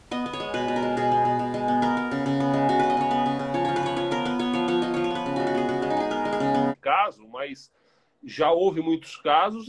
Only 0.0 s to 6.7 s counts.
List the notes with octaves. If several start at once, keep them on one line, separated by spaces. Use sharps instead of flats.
B3 D#5
B3
C#5
G#3
B2 B4
B2
A#4
G#3
B2 G#4
B3
B2
B2
G#3
B3
B3 A#4
B3
C#3
C#3
B3
G#3
C#3 F#4
C#3 B4
D#5
C#3 C#5
B3 B4
C#3
C#3
F3 C#5
F3 C#5
B4
F3 C#5
F3 C#5
B3 A#4
B3 B4
B3 C#5
F3 C#5
F3 C#5
F3 D#5
F3 C#5
C#5
B3 B4
C#3
G#3 F#4
F#4
B3 G#4
C#3 F#4
G#3
D#4
G#3 G#4
B3 A#4
G#3
G#4
C#3
B3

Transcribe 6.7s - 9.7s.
caso, mas já houve muitos casos